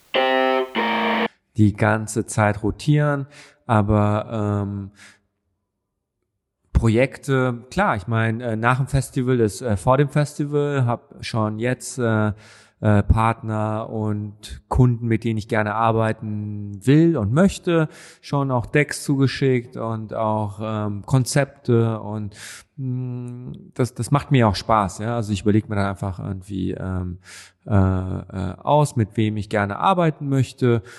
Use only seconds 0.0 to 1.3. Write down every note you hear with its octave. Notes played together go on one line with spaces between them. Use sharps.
G4 C5
A2 A#4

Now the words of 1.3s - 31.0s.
die ganze Zeit rotieren, aber ähm, Projekte, klar, ich meine, äh, nach dem Festival ist äh, vor dem Festival, habe schon jetzt äh, äh, Partner und Kunden, mit denen ich gerne arbeiten will und möchte, schon auch Decks zugeschickt und auch ähm, Konzepte und das, das macht mir auch Spaß. Ja? Also ich überlege mir dann einfach irgendwie ähm, äh, äh, aus, mit wem ich gerne arbeiten möchte